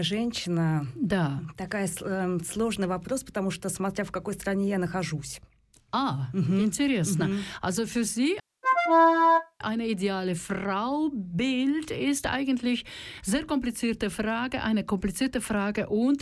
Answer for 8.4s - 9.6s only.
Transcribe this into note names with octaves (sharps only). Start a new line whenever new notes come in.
C5
F5
E4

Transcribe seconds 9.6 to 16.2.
eine ideale Frau-Bild ist eigentlich sehr komplizierte Frage, eine komplizierte Frage und